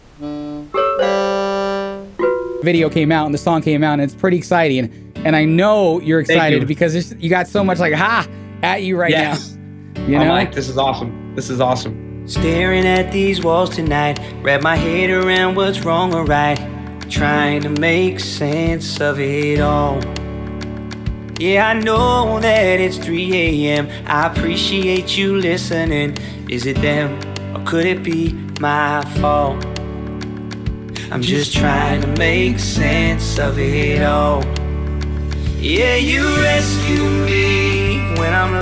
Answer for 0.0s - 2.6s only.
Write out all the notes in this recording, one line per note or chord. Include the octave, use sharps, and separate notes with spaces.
D3
G4 A4 C#5 E6
G3 C5 D5 F5
F4 F#4 B4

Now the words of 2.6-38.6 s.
video came out and the song came out, and it's pretty exciting. And I know you're excited you. because you got so much like ha at you right Yes. now. You I'm like, this is awesome. This is awesome. Staring at these walls tonight, wrap my head around what's wrong or right. Trying to make sense of it all. Yeah, I know that it's 3 a.m. I appreciate you listening. Is it them or could it be my fault? I'm just trying to make sense of it all. Yeah, you rescue me when I'm